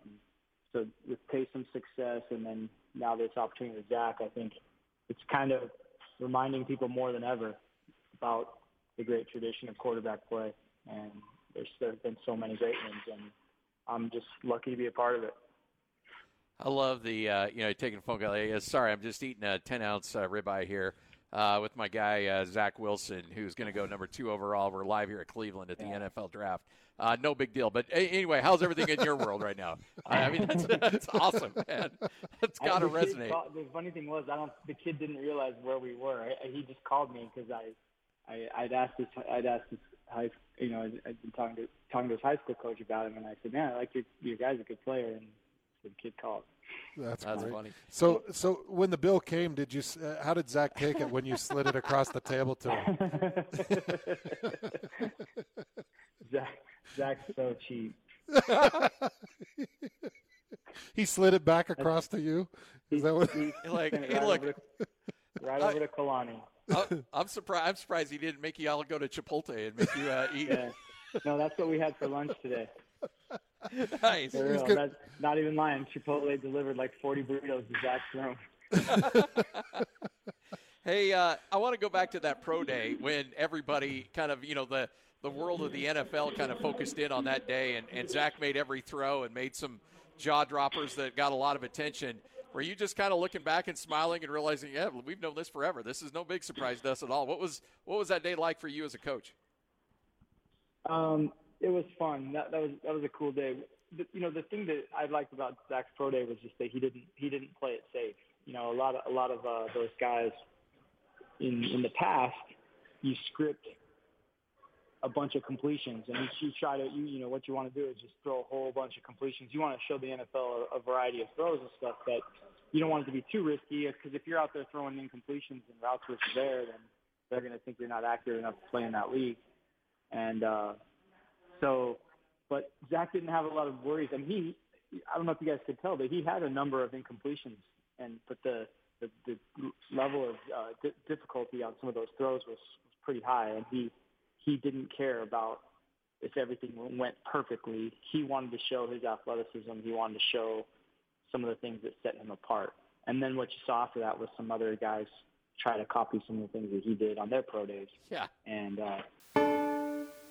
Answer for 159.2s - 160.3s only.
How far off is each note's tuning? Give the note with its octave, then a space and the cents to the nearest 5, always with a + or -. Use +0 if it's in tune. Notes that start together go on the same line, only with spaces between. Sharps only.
D4 +0 A4 -20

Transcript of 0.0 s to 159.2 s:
And so with Taysom's success, and then now this opportunity with Zach, I think it's kind of reminding people more than ever about the great tradition of quarterback play. And there's there have been so many great ones, and I'm just lucky to be a part of it. I love the uh, you know taking a phone call. Hey, sorry, I'm just eating a 10 ounce uh, ribeye here uh, with my guy uh, Zach Wilson, who's going to go number two overall. We're live here at Cleveland at the yeah. NFL Draft. Uh, no big deal. But anyway, how's everything in your world right now? I mean, that's, that's awesome, man. That's got to resonate. Called, the funny thing was, I don't. The kid didn't realize where we were. I, he just called me because I, I, I'd asked his, I'd asked his high, you know, I'd been talking to talking to his high school coach about him, and I said, man, I like your your guy's a good player, and so the kid called. That's, That's funny. So, so when the bill came, did you? Uh, how did Zach take it when you slid it across the table to him? Zach, Zach's so cheap. he slid it back across to you. Is that what? He, like, right hey, look, over to, right over to Kalani. I'm surprised. I'm surprised he didn't make you all go to Chipotle and make you uh, eat. Yeah. No, that's what we had for lunch today. nice. That's not even lying. Chipotle delivered like 40 burritos to Zach's room. hey, uh, I want to go back to that pro day when everybody kind of, you know, the the world of the NFL kind of focused in on that day, and, and Zach made every throw and made some jaw droppers that got a lot of attention. Were you just kind of looking back and smiling and realizing, yeah, we've known this forever. This is no big surprise to us at all. What was what was that day like for you as a coach? Um, it was fun. That that was that was a cool day. The, you know, the thing that I liked about Zach's pro day was just that he didn't he didn't play it safe. You know, a lot of a lot of uh, those guys in in the past, you script a bunch of completions, and you, you try to you you know what you want to do is just throw a whole bunch of completions. You want to show the NFL a, a variety of throws and stuff, but you don't want it to be too risky because if you're out there throwing incompletions and routes which are there, then they're going to think you're not accurate enough to play in that league. And uh, so, but Zach didn't have a lot of worries. I mean, he, I don't know if you guys could tell, but he had a number of incompletions, and but the the, the level of uh, difficulty on some of those throws was, was pretty high, and he he didn't care about if everything went perfectly. He wanted to show his athleticism. He wanted to show some of the things that set him apart. And then what you saw after that was some other guys try to copy some of the things that he did on their pro days. Yeah. And uh,